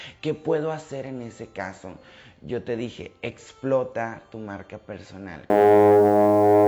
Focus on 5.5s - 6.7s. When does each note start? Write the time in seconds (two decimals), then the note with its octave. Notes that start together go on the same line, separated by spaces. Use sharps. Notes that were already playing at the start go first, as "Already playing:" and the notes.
Already playing: G#2
6.03 G#2